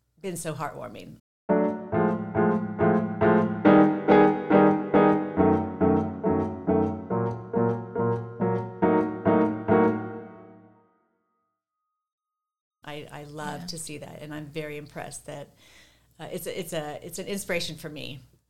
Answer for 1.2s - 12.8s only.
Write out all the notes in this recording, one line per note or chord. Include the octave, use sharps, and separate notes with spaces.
F#3 A3 D4
A2 F3 G#3
A2 F3 G#3
A2 F3 G#3
A2 F3 G#3
D#3 G3 B3 D#4 G#4
D#3 G3 B3 D#4 G#4
D#3 G3 B3 D#4 G#4
D#3 G3 B3 D#4 G#4
F#2 D#3 F#3 A3
F#2 D#3 F#3 A3
F#2 D#3 F#3 A3
F#2 D#3 F#3 A3
A#2 F#3 A#3
A#2 F#3 A#3
A#2 F#3 A#3
A#2 F#3 A#3
A2 F#3 A#3 D#4 F#4
A2 F#3 A#3 D#4 F#4
A2 F#3 A#3 D#4 F#4